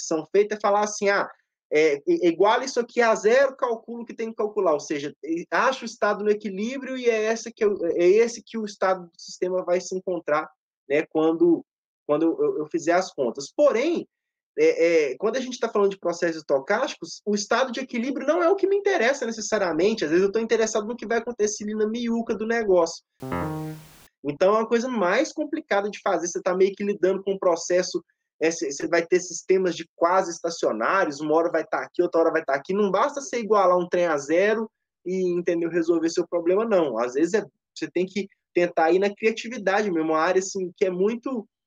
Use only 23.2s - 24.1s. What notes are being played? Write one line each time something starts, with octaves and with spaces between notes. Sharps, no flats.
C3
F2
D#3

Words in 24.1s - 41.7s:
Então é uma coisa mais complicada de fazer. Você está meio que lidando com um processo. É, você vai ter sistemas de quase estacionários, uma hora vai estar tá aqui, outra hora vai estar tá aqui. Não basta você igualar um trem a zero e entendeu resolver seu problema, não. Às vezes é, você tem que tentar ir na criatividade mesmo, uma área assim, que é muito.